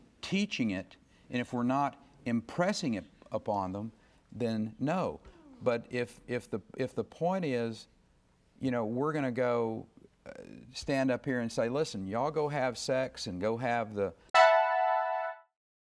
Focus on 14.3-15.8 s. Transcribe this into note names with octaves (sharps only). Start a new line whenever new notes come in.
E5 F#5 A5 B5 E6